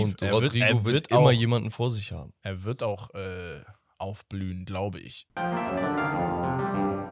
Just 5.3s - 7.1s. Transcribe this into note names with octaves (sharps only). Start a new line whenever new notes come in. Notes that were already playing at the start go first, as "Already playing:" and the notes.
F3 G5
A#3
E5
F#2
D3 D5
D#3 F5
F2
F2
C3
G3
G2